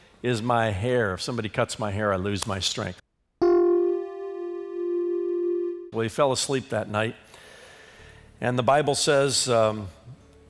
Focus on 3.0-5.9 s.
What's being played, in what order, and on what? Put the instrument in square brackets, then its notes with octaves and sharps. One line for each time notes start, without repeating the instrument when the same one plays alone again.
[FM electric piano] F4 G4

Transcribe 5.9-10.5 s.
Well, he fell asleep that night. And the Bible says um,